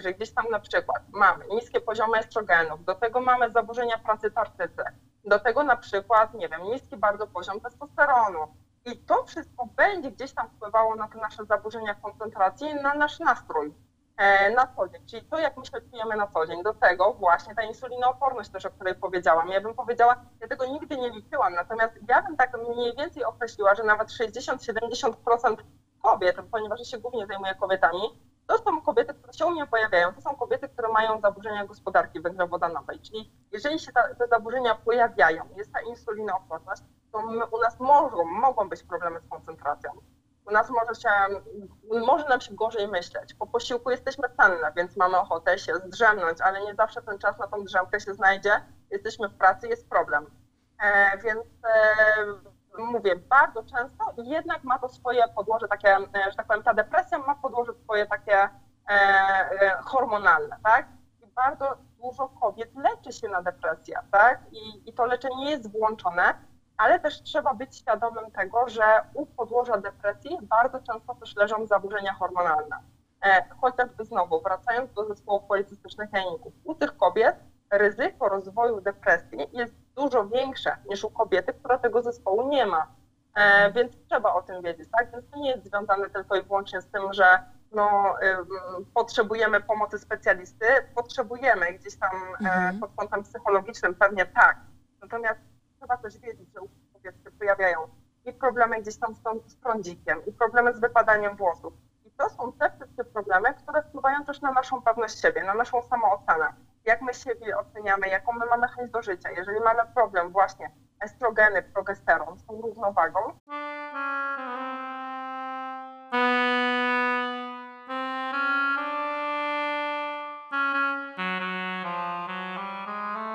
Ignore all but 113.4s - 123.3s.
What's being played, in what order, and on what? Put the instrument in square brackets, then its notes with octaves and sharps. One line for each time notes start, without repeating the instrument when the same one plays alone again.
[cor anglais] D4
C#4
C4
B3
C4
B3
C4
C#4
D4
C#4
C#4
F#3
F#3
F3
F#3
G3
G#3
A3